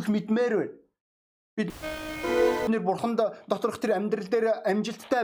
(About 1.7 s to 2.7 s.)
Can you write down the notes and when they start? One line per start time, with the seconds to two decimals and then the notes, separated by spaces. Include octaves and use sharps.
1.83 D#4
2.23 B3 F4 A4 B4 B6